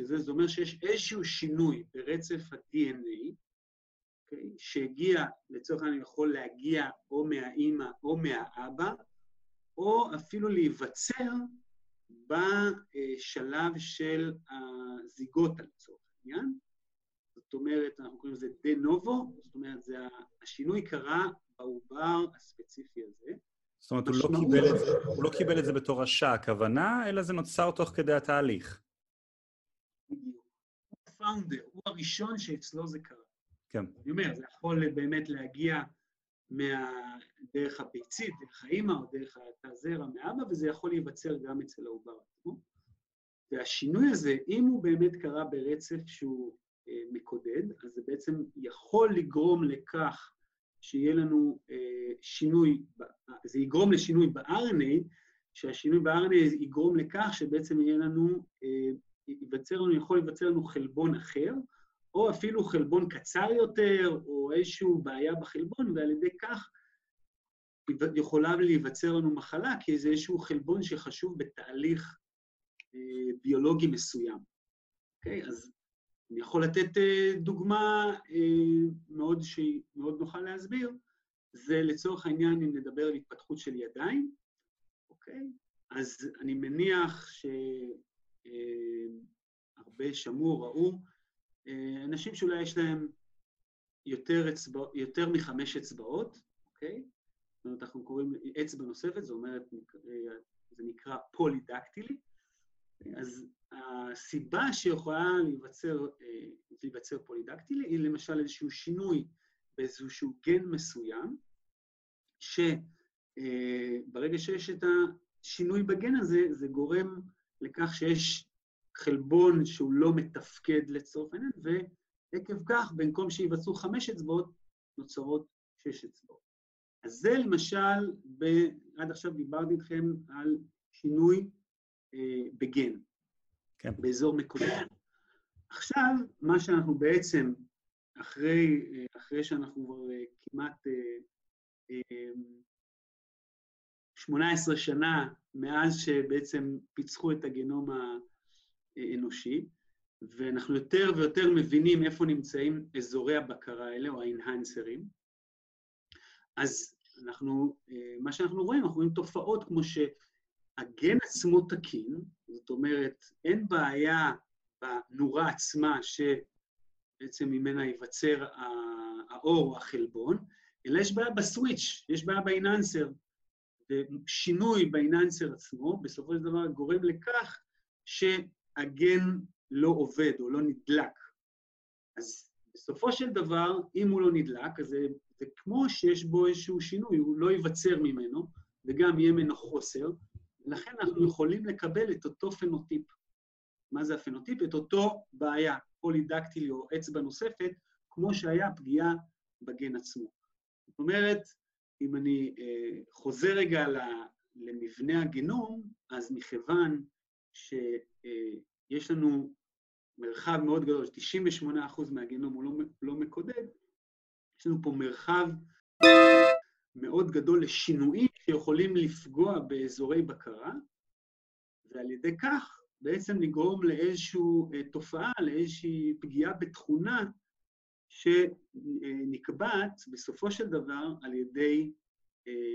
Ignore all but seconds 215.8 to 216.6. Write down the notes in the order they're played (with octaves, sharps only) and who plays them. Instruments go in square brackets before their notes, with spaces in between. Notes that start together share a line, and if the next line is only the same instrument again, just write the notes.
[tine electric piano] E4 [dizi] C5 [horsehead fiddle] E5 [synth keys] D#6 A6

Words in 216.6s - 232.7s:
מאוד גדול לשינויים שיכולים לפגוע באזורי בקרה, ועל ידי כך בעצם לגרום לאיזושהי אה, תופעה, לאיזושהי פגיעה בתכונה שנקבעת בסופו של דבר על ידי אה,